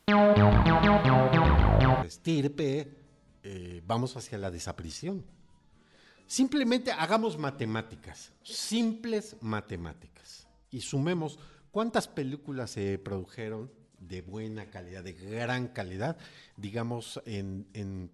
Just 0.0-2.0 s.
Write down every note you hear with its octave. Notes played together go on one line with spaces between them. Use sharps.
G#3
G#2
A#1
E3
G#3
C3
E3
D2
G#1
C3